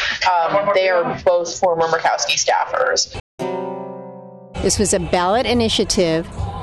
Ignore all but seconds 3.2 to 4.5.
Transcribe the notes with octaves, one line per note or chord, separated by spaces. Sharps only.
C3 F#3 G3